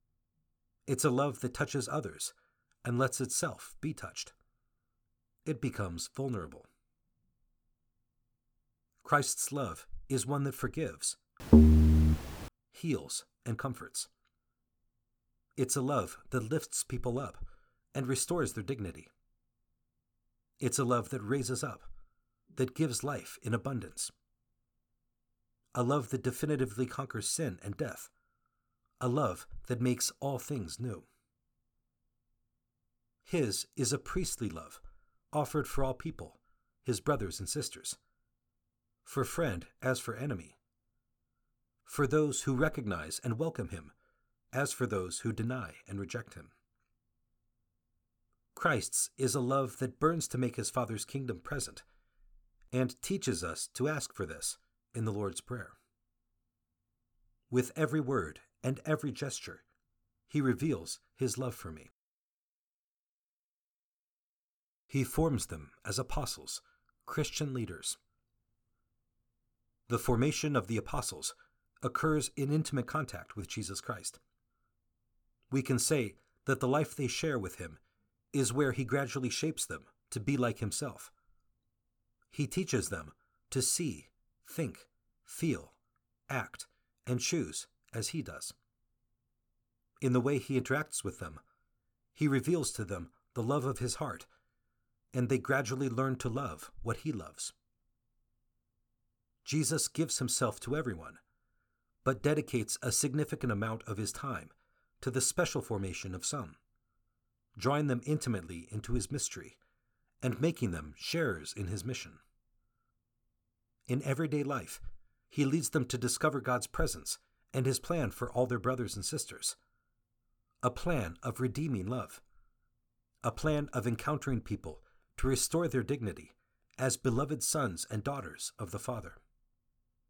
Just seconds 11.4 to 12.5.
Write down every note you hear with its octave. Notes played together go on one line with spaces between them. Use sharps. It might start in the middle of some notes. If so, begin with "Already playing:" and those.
D#2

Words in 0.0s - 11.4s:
It's a love that touches others and lets itself be touched. It becomes vulnerable. Christ's love is one that forgives,